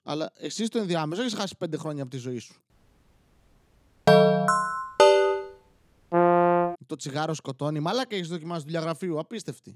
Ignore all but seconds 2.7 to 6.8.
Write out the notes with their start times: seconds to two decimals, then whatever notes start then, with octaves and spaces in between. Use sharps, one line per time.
4.07 D#3 F#3 A4 D#5 F5 G6
4.48 C6 E6 F#6
5.00 G4 B4 D5 A5 D#6 F#6
6.13 F3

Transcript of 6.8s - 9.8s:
Το τσιγάρο σκοτώνει, μαλάκα έχεις δοκιμάσει δουλειά γραφείου. Απίστευτη.